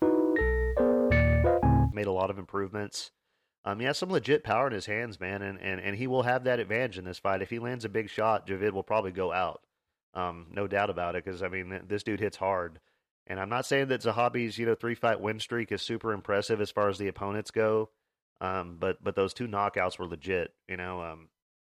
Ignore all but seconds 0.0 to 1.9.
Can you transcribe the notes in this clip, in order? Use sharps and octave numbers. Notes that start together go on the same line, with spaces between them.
D#4 E4 F#4 B4
B1 A4 A#6
B3 G#4 A#4 C5 D5
D#2 A#2 D5 A6 C#7
F4 B4 C5 D#5 F5
D2 A2 C#3 C4 G#5